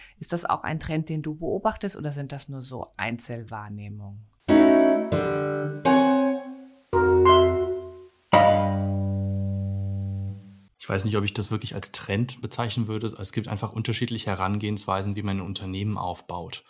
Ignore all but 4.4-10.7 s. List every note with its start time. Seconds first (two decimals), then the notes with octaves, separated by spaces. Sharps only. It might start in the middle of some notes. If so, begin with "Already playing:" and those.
4.48 A3 C#4 D#4 E4 F#4
5.12 D3 G3
5.85 C4 C#5 F#5 G#5
6.93 F2 F#4 A#4
7.25 E5 C6
8.33 G2 D#5 F5 B5